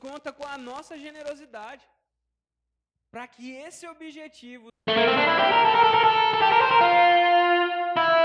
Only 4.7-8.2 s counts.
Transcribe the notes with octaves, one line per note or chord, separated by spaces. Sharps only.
A3
A#3
C4
D4
E4
G4
A#4
A4
A#4
A4
A#4
A4
A4
G4
A#4
C5
A#4
F4
E4